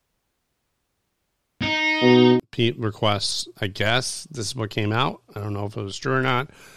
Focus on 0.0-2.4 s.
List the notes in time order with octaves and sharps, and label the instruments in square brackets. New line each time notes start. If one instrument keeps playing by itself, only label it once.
[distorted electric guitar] D#4
[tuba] B2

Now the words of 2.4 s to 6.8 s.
requests. I guess this is what came out. I don't know if it was true or not